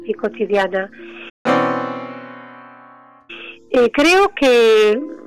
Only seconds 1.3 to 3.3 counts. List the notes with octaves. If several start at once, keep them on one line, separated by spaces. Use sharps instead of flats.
B2 E3 C4 C#4 D5 C6